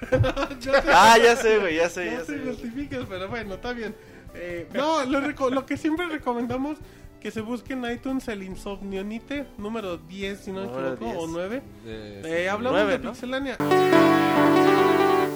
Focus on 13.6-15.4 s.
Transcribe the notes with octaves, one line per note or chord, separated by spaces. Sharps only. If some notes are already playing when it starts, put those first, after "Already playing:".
Already playing: G2 D3
F#4
G2 D3 E4
G2 D3 D4
E4
F#4
G4
G2 D3 F#4
E4
G4
F#4
D3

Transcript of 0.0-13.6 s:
Ya sé- Ah, ya sé, güey, ya sé, no ya te sé. justificas, pero bueno, está bien. Eh, no, lo, lo que siempre recomendamos que se busque en iTunes el Insomnionite número 10, si no me equivoco, 10. o 9. De- Eh, hablamos Nueve, de ¿no? Pixelania.